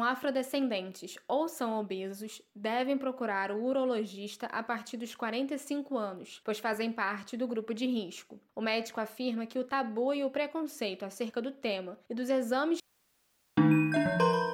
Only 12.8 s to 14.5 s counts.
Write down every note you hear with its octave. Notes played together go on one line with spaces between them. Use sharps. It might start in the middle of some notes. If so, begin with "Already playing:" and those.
D#3 A3 D4 D#4
D#7
D4 E5 G6
F3
A#4 B4 A#5 C6 G6
B5